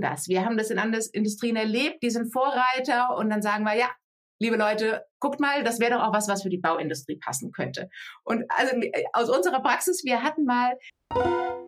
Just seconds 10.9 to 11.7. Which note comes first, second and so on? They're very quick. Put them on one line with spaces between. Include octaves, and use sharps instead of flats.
A#5 B4 F#5 F4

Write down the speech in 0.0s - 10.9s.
das. Wir haben das in anderen Industrien erlebt. Die sind Vorreiter und dann sagen wir, ja, liebe Leute, guckt mal, das wäre doch auch was, was für die Bauindustrie passen könnte. Und also aus unserer Praxis, wir hatten mal